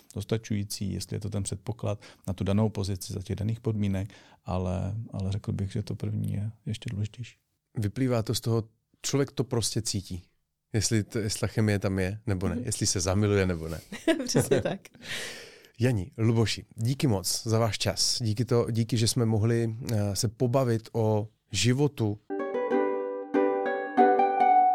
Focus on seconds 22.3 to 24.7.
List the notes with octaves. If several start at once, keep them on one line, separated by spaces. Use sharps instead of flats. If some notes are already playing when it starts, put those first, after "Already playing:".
Already playing: D4 G4
C#5
B4
D4 G4 B4
D4 G4 B4
C#5
D4 G4 B4 F#5
G5
F#5